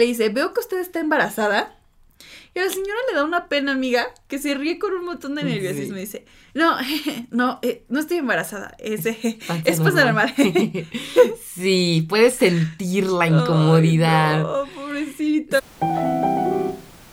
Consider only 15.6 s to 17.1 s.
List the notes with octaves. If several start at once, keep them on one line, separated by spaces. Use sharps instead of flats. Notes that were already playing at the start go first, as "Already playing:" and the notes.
E3 G5
F#5
E5
C4 F#5
G3 G5
F#5
C4 F#4
G4